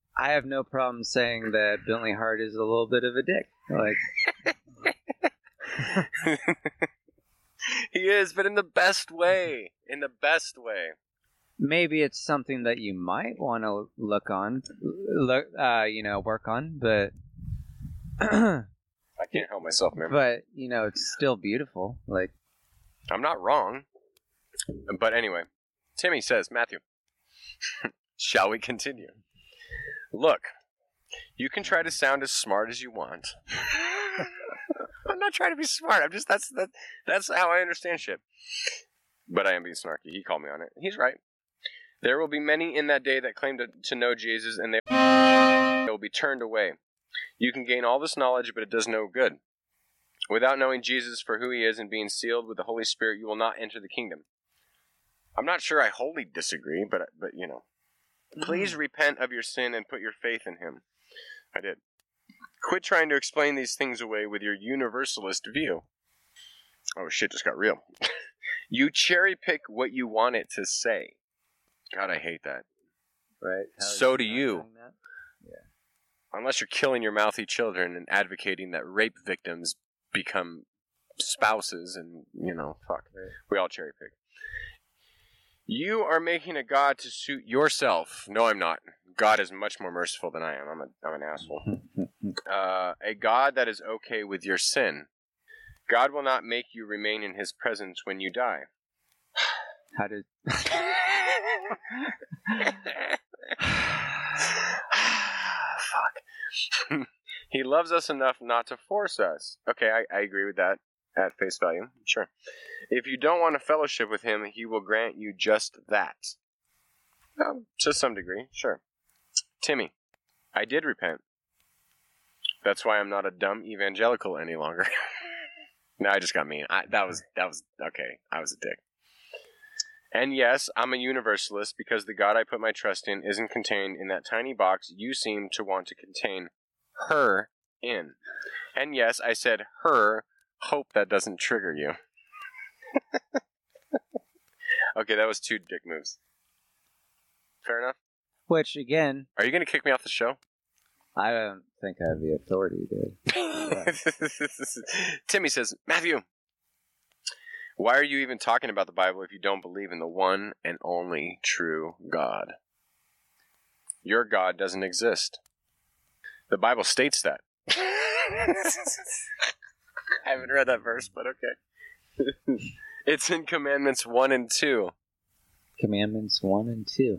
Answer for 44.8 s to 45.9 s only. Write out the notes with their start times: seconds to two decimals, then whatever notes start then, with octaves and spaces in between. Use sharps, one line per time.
44.90 C4 D#5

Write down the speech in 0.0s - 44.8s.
I have no problem saying that Bentley Hart is a little bit of a dick. Like, he is, but in the best way. In the best way. maybe it's something that you might want to look on, look, uh, you know, work on, but, I can't help myself, man. but you know, it's still beautiful. Like, I'm not wrong. But anyway, Timmy says, Matthew, shall we continue? Look, you can try to sound as smart as you want. I'm not trying to be smart. I'm just that's that that's how I understand shit. But I am being snarky. He called me on it. He's right. There will be many in that day that claim to, to know Jesus, and they